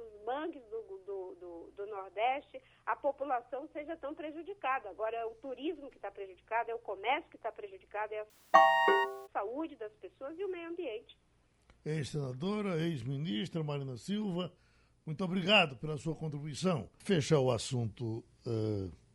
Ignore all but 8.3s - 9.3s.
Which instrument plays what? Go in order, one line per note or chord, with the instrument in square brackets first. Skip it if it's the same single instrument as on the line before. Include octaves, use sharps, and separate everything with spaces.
[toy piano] E5 G5 C#6 [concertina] A#5
[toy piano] G4 C5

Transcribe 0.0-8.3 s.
os mangues do, do, do, do Nordeste, a população seja tão prejudicada. Agora, é o turismo que está prejudicado, é o comércio que está prejudicado, é a